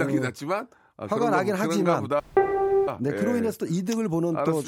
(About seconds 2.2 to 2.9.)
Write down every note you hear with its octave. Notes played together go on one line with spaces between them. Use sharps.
G4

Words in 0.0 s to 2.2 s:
나긴 났지만. 아, 화가 나긴 하지만.